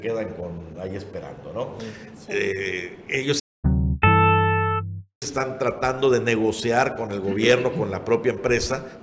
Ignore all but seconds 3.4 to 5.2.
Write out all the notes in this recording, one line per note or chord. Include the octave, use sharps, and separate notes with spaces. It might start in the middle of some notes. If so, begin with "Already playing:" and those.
D2 C3 F#3
G2 E3 A4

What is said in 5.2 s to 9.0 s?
están tratando de negociar con el gobierno, con la propia empresa,